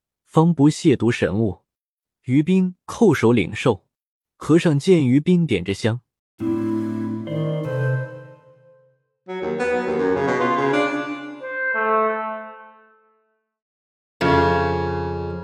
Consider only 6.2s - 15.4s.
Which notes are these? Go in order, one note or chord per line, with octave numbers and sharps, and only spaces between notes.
A2 C4 D4 E4
D#3 C5 D5
C3 A4 B4 C5
F#3
D#2
B3
F#3
D#2
F#2
C#3
B2
F4
C#3
D4
C5
A3
F2 C#3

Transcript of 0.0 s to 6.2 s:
方不亵渎神物。”于冰叩首领受。和尚见于冰点着香，